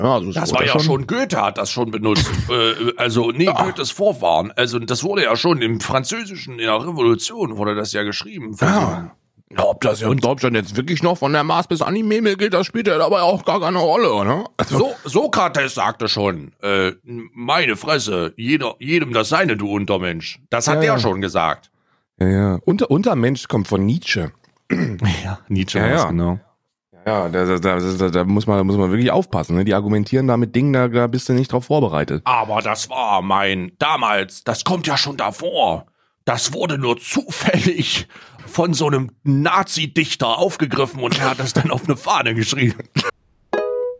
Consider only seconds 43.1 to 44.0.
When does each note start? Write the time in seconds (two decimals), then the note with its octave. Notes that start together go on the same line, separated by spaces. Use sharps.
43.53 G#4 B4 D#5